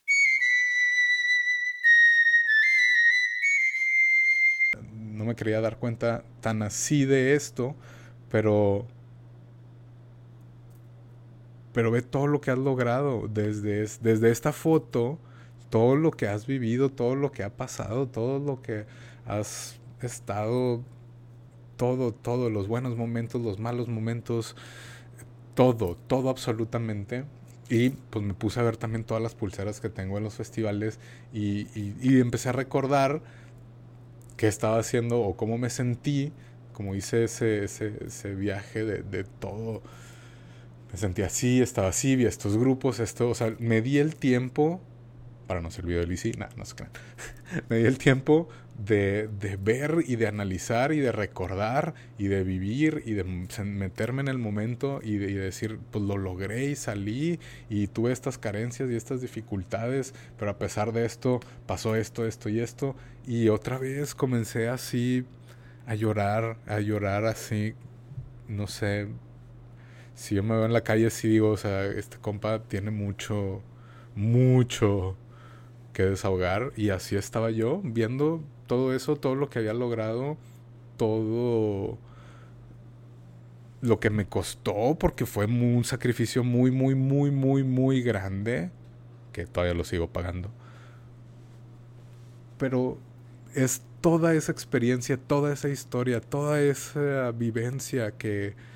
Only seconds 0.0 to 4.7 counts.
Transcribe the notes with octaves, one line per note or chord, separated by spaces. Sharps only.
C#7
C7
B6
A#6
A6
C7
B6
A#6
B6
C#7
C7
C7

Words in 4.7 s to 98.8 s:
no me quería dar cuenta tan así de esto, pero pero ve todo lo que has logrado desde, desde esta foto, todo lo que has vivido, todo lo que ha pasado, todo lo que has estado, todo, todo, los buenos momentos, los malos momentos, todo, todo absolutamente. Y pues me puse a ver también todas las pulseras que tengo en los festivales y, y, empecé a recordar qué estaba haciendo o cómo me sentí, como hice ese, ese, ese viaje de, de todo me sentía así, estaba así, vi estos grupos, esto, o sea, me di el tiempo para no ser video del IC, nada, no se crean. me di el tiempo de, de, ver y de analizar y de recordar y de vivir y de meterme en el momento y de, decir, pues lo logré y salí y tuve estas carencias y estas dificultades, pero a pesar de esto pasó esto, esto y esto. Y otra vez comencé así a llorar, a llorar así, no sé, si yo me veo en la calle sí digo, o sea, este compa tiene mucho, mucho que desahogar y así estaba yo viendo todo eso, todo lo que había logrado, todo lo que me costó porque fue un sacrificio muy, muy, muy, muy, muy grande que todavía lo sigo pagando. Pero es toda esa experiencia, toda esa historia, toda esa vivencia que,